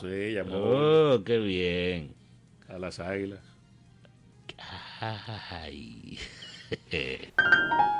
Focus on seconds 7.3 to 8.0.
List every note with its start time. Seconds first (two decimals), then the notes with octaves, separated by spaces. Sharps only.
7.38 G6
7.45 F6
7.52 G6
7.71 A#5
7.79 G#5